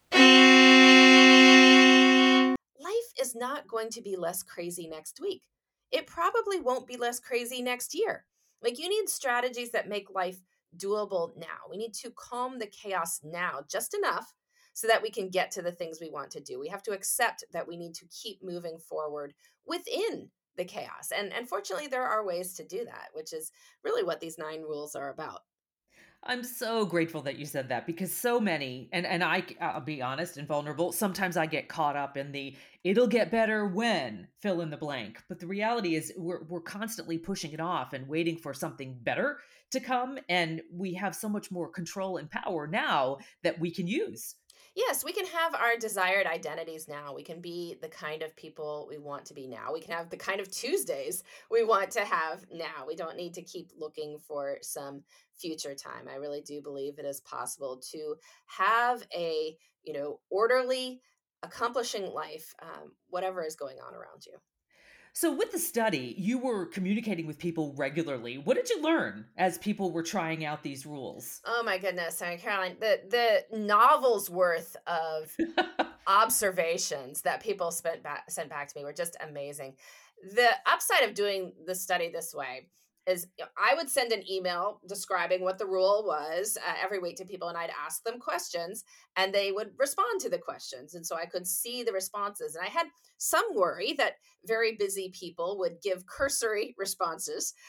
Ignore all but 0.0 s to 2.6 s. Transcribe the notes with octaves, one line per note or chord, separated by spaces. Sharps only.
C4 F#4